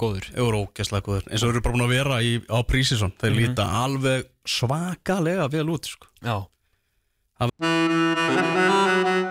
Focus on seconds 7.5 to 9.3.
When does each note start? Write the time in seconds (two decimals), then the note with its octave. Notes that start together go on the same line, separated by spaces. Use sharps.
7.62 E3
7.89 E3
8.15 E3
8.29 C3
8.36 F#3
8.42 E3
8.55 F#3
8.69 G3
8.86 F#3
9.04 F#3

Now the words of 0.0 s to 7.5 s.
góður Þau voru ógæslega góður eins og þeir eru bara búin að vera í, á Prísisson Þeir líta alveg svakalega vel út sko. Já, Það